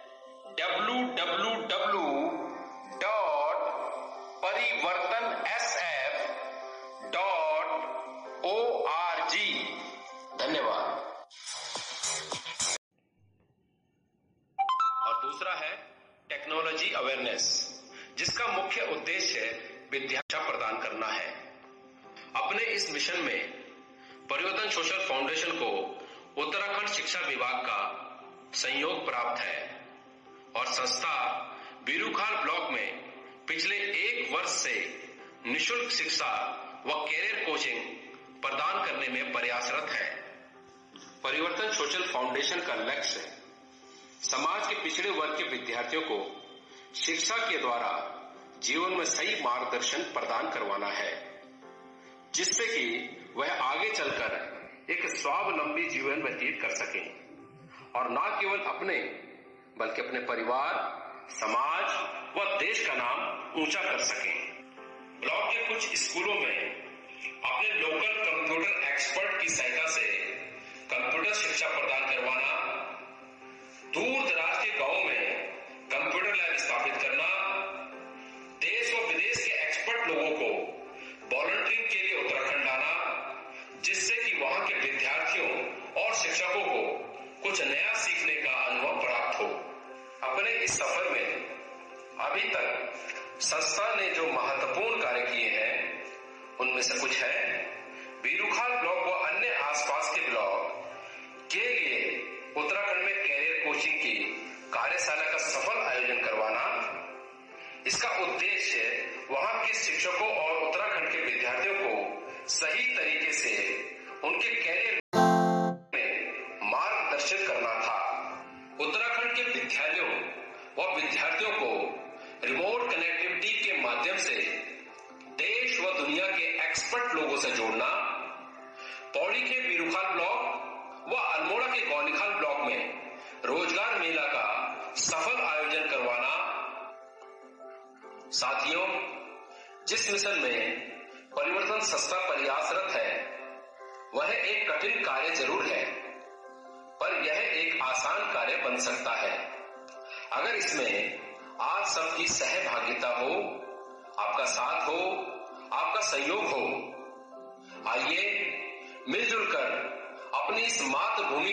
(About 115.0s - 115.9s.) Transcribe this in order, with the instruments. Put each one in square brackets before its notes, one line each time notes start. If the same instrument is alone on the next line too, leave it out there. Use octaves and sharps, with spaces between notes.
[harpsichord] F3 A3 C4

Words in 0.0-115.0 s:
W W W technology awareness, जिसका मुख्य उद्देश्य विद्याशा प्रदान करना है। अपने इस मिशन में परिवर्तन सोशल फाउंडेशन को उत्तराखंड शिक्षा विभाग का सहयोग प्राप्त है और संस्था बीरूखाल ब्लॉक में पिछले एक वर्ष से निशुल्क शिक्षा व कैरियर कोचिंग प्रदान करने में प्रयासरत है। परिवर्तन सोशल फाउंडेशन का लक्ष्य समाज के पिछड़े वर्ग के विद्यार्थियों को शिक्षा के द्वारा जीवन में सही मार्गदर्शन प्रदान करवाना है, जिससे कि वह आगे चलकर एक स्वावलंबी जीवन व्यतीत कर सके। और न केवल अपने, बल्कि अपने परिवार, समाज व देश का नाम ऊँचा कर सके। ब्लॉक के कुछ स्कूलों में अपने लोकल कंप्यूटर एक्सपर्ट की सहायता से कंप्यूटर शिक्षा प्रदान करवाना दूर दराज के गाँव में कंप्यूटर लैब स्थापित करना, देश व विदेश के एक्सपर्ट लोगों को वॉलंटियरिंग के लिए उत्तराखंड लाना, जिससे कि वहाँ के विद्यार्थियों और शिक्षकों को कुछ नया सीखने का अनुभव प्राप्त हो। अपने इस सफ़र में अभी तक संस्था ने जो महत्वपूर्ण कार्य किए हैं, उनमें से कुछ है। बीरूखाल ब्लॉक व अन्य आसपास के ब्लॉक के लिए उत्तराखंड में कैरियर कोचिंग की कार्यशाला का सफल आयोजन करवाना। इसका उद्देश्य वहाँ के शिक्षकों और उत्तराखंड के विद्यार्थियों को सही तरीके से उनके कैरियर